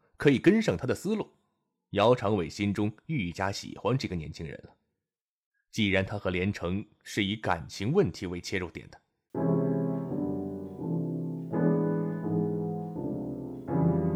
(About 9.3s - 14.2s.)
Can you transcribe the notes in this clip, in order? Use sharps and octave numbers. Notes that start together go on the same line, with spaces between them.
C3 E3 G#3 C#4 E4
F#2 D3 G3 B3
C3 E3 A3 D4 F4
A2 E3 G#3 B3 D4
G#2 E3 G#3 B3
C#2 C3 F3 A3 D4
F2 C#3 E3 G3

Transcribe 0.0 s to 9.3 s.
可以跟上他的思路，姚长伟心中愈加喜欢这个年轻人了。既然他和连城是以感情问题为切入点的，